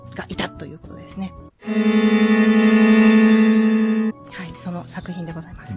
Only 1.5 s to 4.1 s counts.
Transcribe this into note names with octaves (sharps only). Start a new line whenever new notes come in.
G#3 A3 B3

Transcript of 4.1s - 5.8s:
はい、その作品でございます。